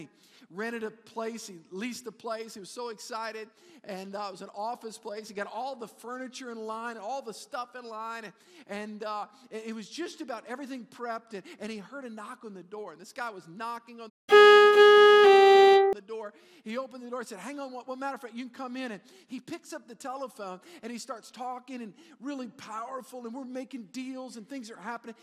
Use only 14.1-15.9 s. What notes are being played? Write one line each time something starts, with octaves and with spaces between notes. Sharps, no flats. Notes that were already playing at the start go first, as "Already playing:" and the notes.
G#4
G#4
G4